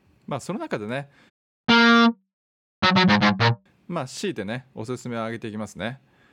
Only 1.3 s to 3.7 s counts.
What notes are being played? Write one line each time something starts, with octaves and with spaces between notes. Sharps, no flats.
A#3
F#3
F#3
G#2
G#2
A#2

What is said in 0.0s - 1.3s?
まあその中でね